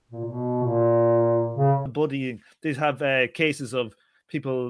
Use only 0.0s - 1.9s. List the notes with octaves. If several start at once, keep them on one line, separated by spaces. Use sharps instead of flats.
A#2
B2
A#2
C#3